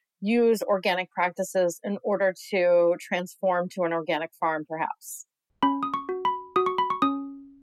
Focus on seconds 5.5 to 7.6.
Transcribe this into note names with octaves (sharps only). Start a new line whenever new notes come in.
C#4 B5
D#6
C#6
F#4
B5
F#4 D#6
C#6
B5
C#6
C#4 D#6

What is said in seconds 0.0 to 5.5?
use organic practices in order to transform to an organic farm, perhaps.